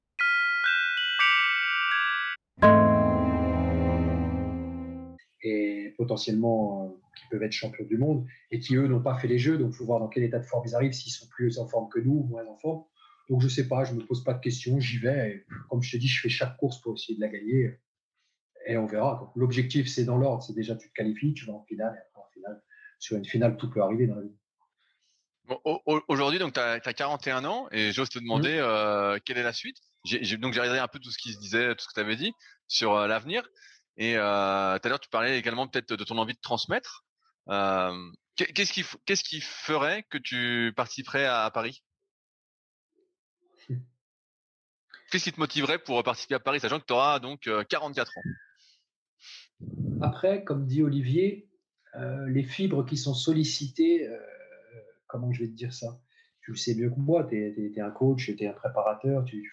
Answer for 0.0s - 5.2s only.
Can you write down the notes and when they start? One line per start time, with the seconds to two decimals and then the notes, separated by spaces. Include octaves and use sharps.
0.19 F6 B6 D#7
0.64 F#6 G6 E7
0.97 F#7
1.19 D6 G6 B6 C#7 D7 F7
1.92 G#6
2.62 E2 G#2 A3 C4 D#5 C6 G#6